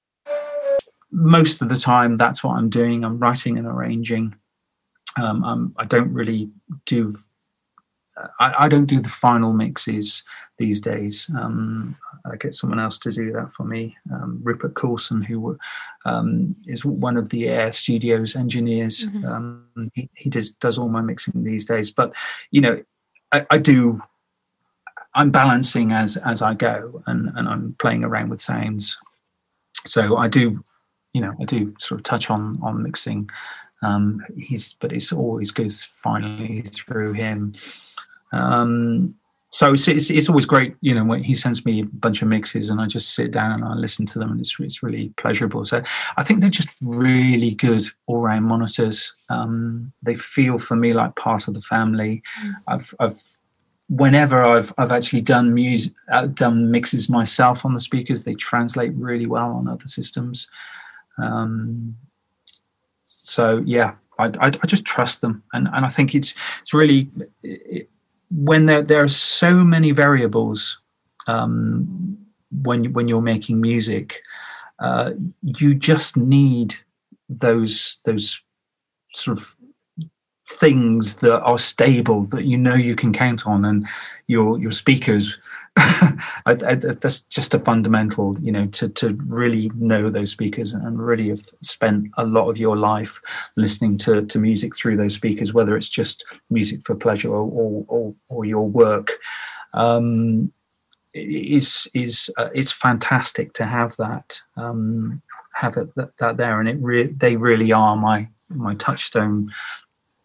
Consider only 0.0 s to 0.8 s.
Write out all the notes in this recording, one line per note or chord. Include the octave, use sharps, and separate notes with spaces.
D5
C#5